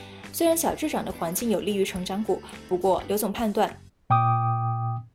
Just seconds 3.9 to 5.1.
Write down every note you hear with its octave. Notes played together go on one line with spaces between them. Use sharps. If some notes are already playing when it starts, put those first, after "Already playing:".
A#2 G5 D6 D#6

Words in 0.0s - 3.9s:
虽然小滞涨的环境有利于成长股，不过刘总判断，